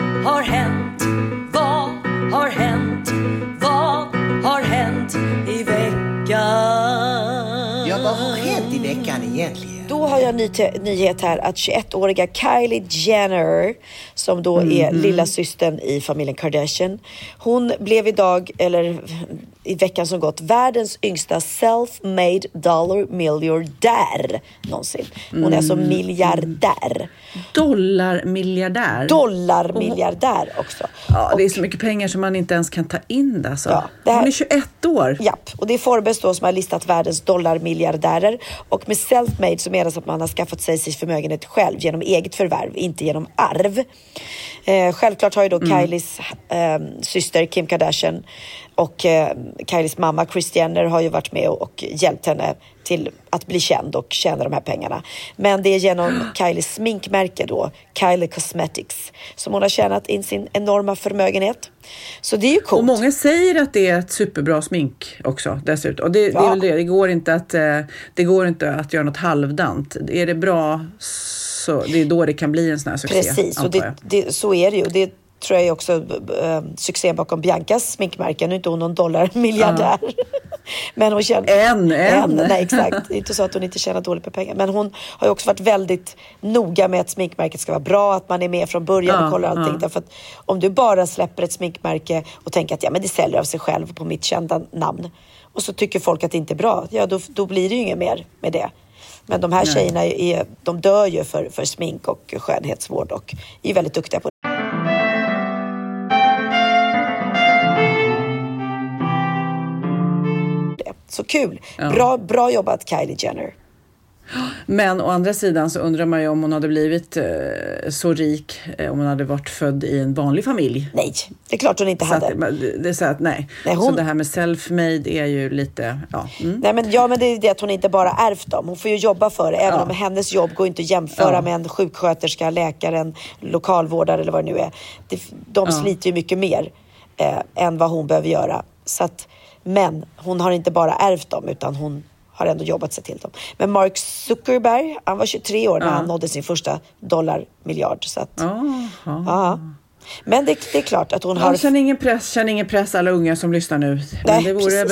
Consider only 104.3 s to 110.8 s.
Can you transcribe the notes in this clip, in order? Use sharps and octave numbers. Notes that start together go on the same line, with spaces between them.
B3 D4 D5
A3 C4
E3 G3
G3 B3 E5
A3 C4
A3 C4
G3 B3
A3 C4 G5
A3 C4
A3 C4
F5
B3 D4
A3 C4
G3 B3
A3 C4 F5
A3 C4
D3 F3
C3 E3 A4
C3
B2
C3
G4
C3 E3 G4
D3 F3
A4